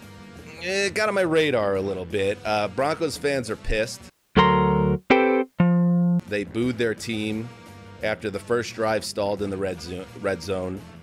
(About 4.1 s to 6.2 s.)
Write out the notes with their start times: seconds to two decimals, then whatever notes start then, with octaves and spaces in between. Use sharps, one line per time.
4.37 D2 F#3 A4 A#4 A#5 C6
5.10 C4 G4 A4 B4 C5 G5
5.60 F3